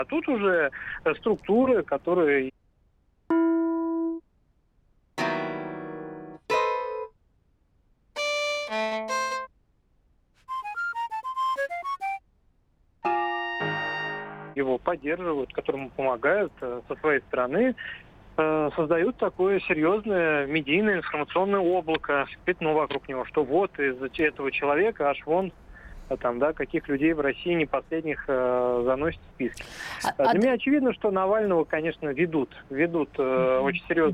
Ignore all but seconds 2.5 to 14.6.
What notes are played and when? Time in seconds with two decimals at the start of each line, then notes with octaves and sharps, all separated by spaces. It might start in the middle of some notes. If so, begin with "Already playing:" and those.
3.30 E4
5.18 D#3 F#3 G3 A#3 B3 E4
6.50 A4 B4 C5 D#5
8.16 D5
8.70 A3
9.08 C5
10.49 C6
10.64 G#5
10.76 F6
10.94 A#5
11.11 A5
11.24 C6
11.35 C6
11.57 C#5
11.70 F5
11.84 C#6
12.01 G5
13.05 F4 F5 G#5 A#5 D6 E7
13.60 G#1 D#3 G#4